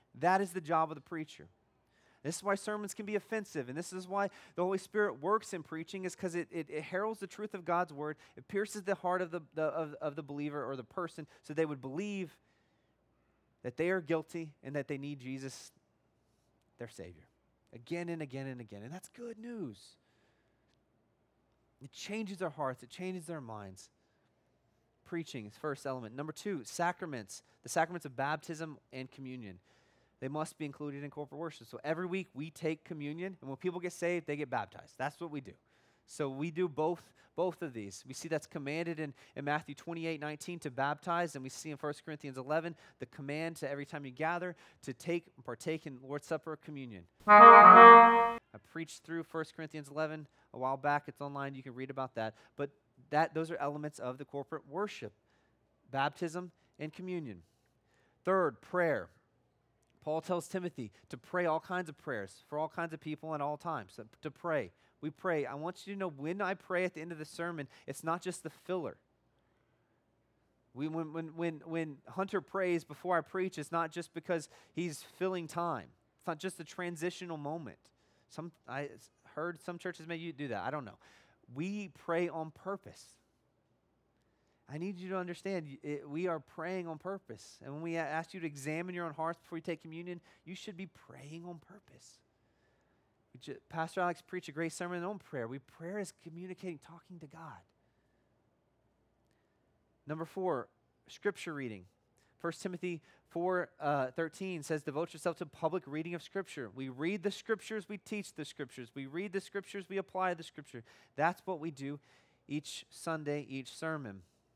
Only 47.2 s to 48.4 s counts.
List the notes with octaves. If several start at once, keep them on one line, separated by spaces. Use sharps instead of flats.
G#3
A#3
G#3
F#3
A#3